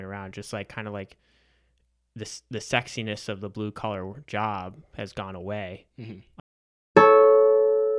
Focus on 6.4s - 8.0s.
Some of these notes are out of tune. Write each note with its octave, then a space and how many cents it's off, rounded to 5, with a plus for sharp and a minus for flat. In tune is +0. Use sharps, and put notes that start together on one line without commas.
A4 -15 C#5 +0